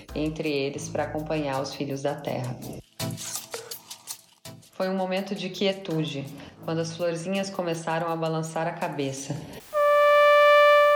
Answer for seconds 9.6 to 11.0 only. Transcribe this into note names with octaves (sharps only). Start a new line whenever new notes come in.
D5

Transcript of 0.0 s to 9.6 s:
entre eles para acompanhar os filhos da Terra. Foi um momento de quietude, quando as florzinhas começaram a balançar a cabeça,